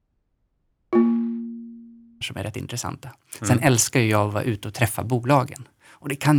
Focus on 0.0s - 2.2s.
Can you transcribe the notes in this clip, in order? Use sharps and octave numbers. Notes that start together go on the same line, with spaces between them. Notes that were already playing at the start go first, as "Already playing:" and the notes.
A#3 F4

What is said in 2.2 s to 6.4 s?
som är rätt intressanta. Sen mm. älskar jag att vara ute och träffa bolagen. Och det kan